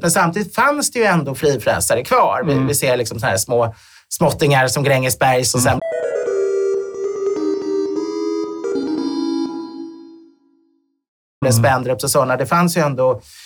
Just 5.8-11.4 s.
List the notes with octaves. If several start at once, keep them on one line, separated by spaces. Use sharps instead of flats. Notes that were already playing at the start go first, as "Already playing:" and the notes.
E5
B4 D#5
A#4 C#5
G#4 B4
G4 A#4
G4
G#4
G4
G#4
D#4 G4
D#4 G4
E4 G#4
G4 A#4
C#4
D#4
C#4 E4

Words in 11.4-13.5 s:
blev Spendrups och sådana. Det fanns ju ändå